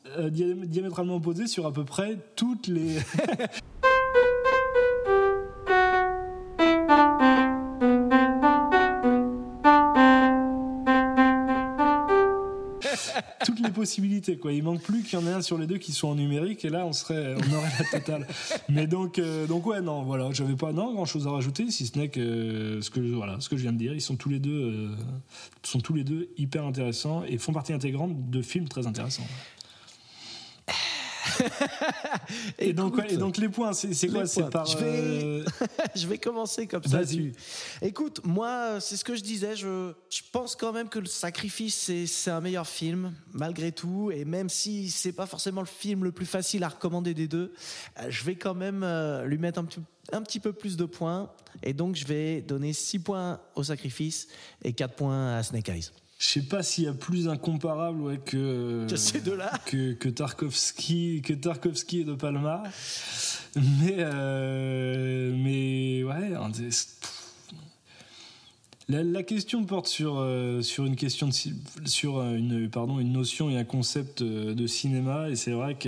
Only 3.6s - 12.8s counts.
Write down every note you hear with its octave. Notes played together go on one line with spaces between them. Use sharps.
C5
B4
C5
B4
G4
F#4
E4
D4
C4
B3
C4
D4
F#4
B3
D4
C4
C4
C4
C4
D4
G4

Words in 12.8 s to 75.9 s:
toutes les possibilités quoi. Il manque plus qu'il y en ait un sur les deux qui soit en numérique et là on serait on aurait la totale. Mais donc euh, donc ouais non voilà j'avais pas non grand chose à rajouter si ce n'est que euh, ce que voilà ce que je viens de dire. Ils sont tous les deux sont tous les deux hyper intéressants et font partie intégrante de films très intéressants et donc, Écoute, ouais, et donc les points, c'est quoi C'est points. par. Je vais- euh, je vais commencer comme ça. Tu- Écoute, moi, c'est ce que je disais. Je, je pense quand même que le sacrifice, c'est, c'est un meilleur film, malgré tout. Et même si c'est pas forcément le film le plus facile à recommander des deux, euh, je vais quand même euh, lui mettre un petit, un petit peu plus de points. Et donc, je vais donner 6 points au sacrifice et 4 points à Snake Eyes. Je sais pas s'il y a plus incomparable ouais, que. Que ces deux-là. que, que Tarkovsky, que Tarkovsky et De Palma. Mais, euh, mais ouais, la, la question porte sur, euh, sur une question de, sur euh, une, pardon, une notion et un concept de cinéma, et c'est vrai que